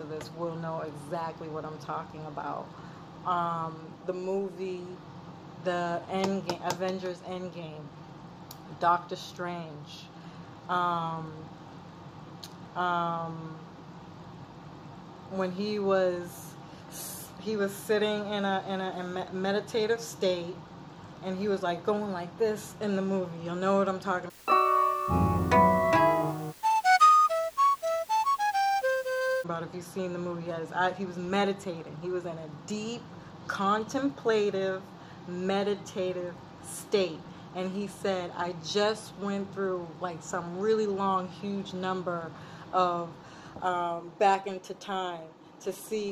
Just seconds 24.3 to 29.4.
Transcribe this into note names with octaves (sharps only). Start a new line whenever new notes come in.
F#4 D5 D#5 E6
G#1 F2 G#2 G#5
F#3 B3 E5
D#3 E4 G#4
A5
F#5
D#6
E5
C#6
E5
A5
C#6
G#5
G5
C5
C5